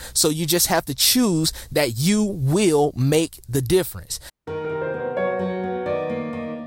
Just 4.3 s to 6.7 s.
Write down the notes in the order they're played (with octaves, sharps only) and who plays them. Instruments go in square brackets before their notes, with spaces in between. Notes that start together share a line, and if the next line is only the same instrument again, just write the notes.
[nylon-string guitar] D#3 [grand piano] A#4
[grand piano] A#4
[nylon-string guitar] C3
[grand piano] C5
[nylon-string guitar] B3 [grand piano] C5
[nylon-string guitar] F#3 [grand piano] C#5
[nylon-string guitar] F#3
B3
[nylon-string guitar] D#3 [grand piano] D5
[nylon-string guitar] A#3
D#3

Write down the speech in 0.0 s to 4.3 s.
So you just have to choose that you will make the difference.